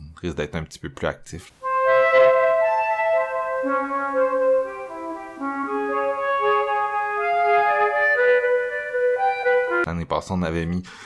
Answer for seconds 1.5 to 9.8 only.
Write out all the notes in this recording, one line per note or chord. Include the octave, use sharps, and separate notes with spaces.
C5
E5
C5
E5
A5
E5
C5
C5
C#4
C#4
C5
C5
G4
E4
G4
C#4
G#4
C#5
C#5
G#4
G#4
G#4
F5
G#4
D5
D5
B4
B4
D5
B4
G5
B4
F4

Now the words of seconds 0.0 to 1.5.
risque d'être un petit peu plus actif.